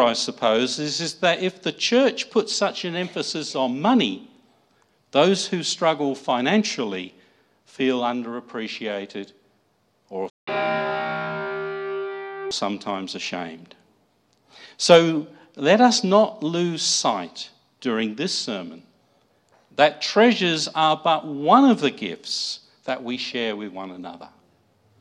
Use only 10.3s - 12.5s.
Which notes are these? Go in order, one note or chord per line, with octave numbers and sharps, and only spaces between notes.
G4 D#5